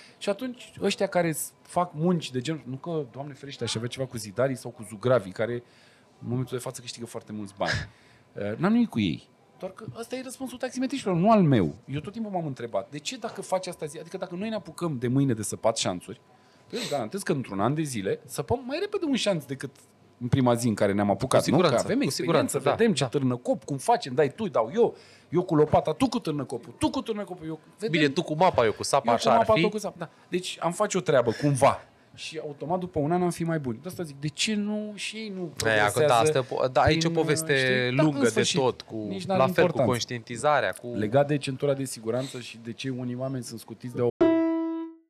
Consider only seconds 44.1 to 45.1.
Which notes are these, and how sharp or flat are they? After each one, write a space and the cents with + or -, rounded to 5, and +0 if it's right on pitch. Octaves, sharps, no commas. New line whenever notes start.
E4 -15